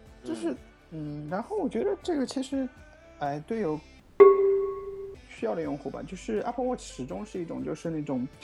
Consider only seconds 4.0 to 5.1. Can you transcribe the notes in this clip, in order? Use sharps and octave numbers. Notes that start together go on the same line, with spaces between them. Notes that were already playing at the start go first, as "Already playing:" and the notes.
G4